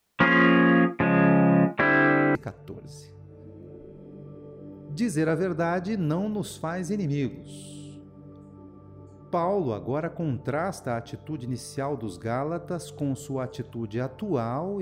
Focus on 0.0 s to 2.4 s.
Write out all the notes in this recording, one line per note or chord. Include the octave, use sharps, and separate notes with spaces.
F3 A#3 C#4 F4 G#4
C#3 F3 G#3
D3 G3 C4 E4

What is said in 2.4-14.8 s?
e 14. Dizer a verdade não nos faz inimigos. Paulo agora contrasta a atitude inicial dos Gálatas com sua atitude atual